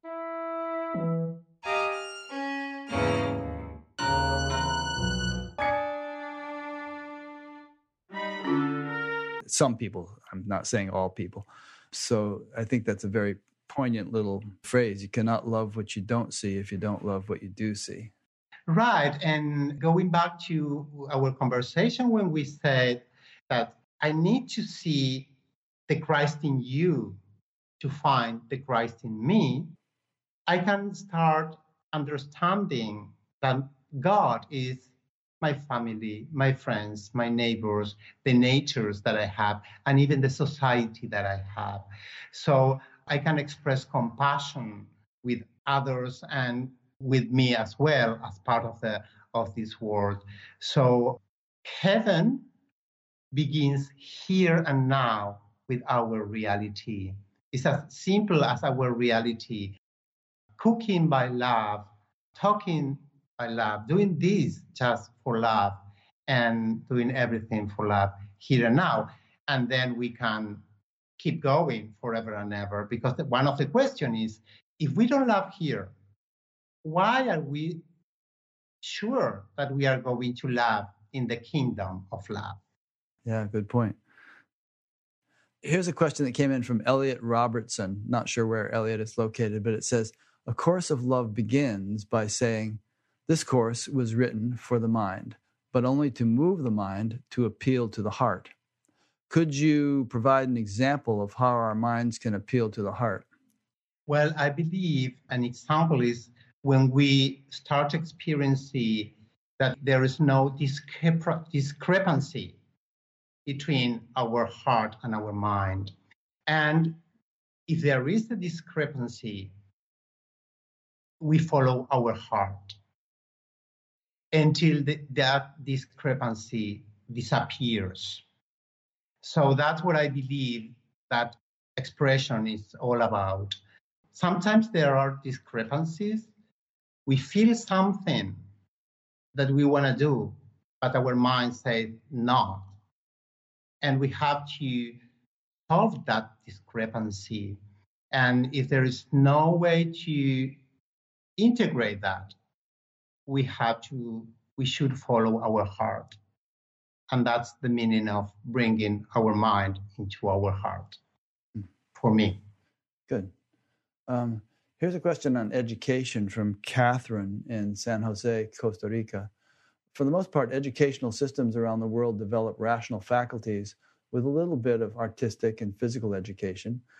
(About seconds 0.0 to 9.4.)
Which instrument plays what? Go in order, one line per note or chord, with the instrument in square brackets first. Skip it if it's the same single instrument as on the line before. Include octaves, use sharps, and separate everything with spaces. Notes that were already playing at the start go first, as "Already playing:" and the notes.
[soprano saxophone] E4
[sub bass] E3
[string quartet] G4 D#5 F5 G#5 A#5
F6
C#4
E2 G#2 C#3 A#3 C#4 F6
D#2
[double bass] D#2 C#3 [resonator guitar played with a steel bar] A#2 D4 A#5 [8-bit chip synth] F#6
[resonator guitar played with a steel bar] E3 C4 A#5
[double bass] B1 F2
[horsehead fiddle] D4 [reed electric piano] D5 D#6 [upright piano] G#5 G#6 C#7
[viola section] G3 D#4 B5
[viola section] D3 A4 [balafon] C#4 F4
[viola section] A#4